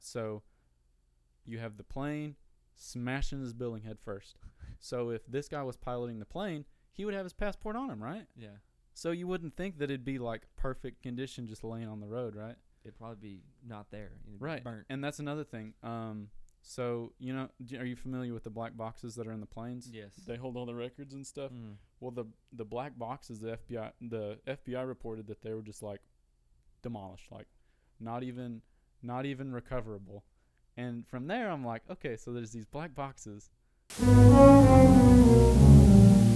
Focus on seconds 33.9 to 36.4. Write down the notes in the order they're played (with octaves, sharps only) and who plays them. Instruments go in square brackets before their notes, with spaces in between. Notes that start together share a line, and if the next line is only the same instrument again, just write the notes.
[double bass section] G#1 G#2 B3
A1 A2 C#4
F#1 F#2 C#3 C4
B1 A#2 B3
B1 B2 A#3
D2 C#3 G#3
A#1 A#2 G3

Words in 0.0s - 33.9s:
So you have the plane smashing his building head first. so if this guy was piloting the plane, he would have his passport on him, right? Yeah, So you wouldn't think that it'd be like perfect condition just laying on the road, right? it'd probably be not there. It'd Right. burnt. And that's another thing. Um so you know, are you familiar with the black boxes that are in the planes? Yes. They hold all the records and stuff. Mm. Well, the the black boxes, the FBI the FBI reported that they were just like demolished, like not even not even recoverable. And from there, I'm like, okay, so there's these black boxes